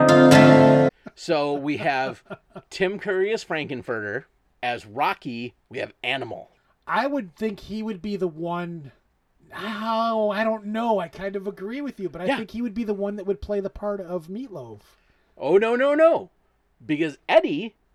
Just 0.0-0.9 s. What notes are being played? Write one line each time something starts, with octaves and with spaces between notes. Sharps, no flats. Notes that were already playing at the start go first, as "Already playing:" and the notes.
Already playing: D3 F3 C4 D#4
F4
D3 F3 A3 F4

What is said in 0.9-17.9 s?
So we have Tim Curry as Frankenfurter. As Rocky, we have Animal. I would think he would be the one. Oh, I don't know. I kind of agree with you, but I Yeah. think he would be the one that would play the part of Meatloaf. Oh no no no, because Eddie